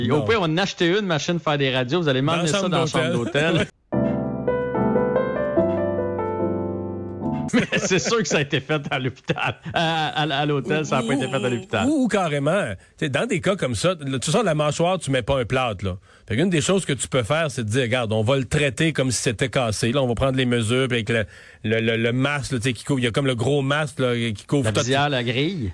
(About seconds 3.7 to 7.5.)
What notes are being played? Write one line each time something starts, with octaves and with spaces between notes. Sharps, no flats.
D2 C3 G3 B3 E4 D5
B4
D2 C3 G3 B3 E4 A4
B4
C5
D5
G2 F3 C4 E4 E5
D5
B4
A4
G2 F3 C4 E4
E2 D3 A3 C4 E4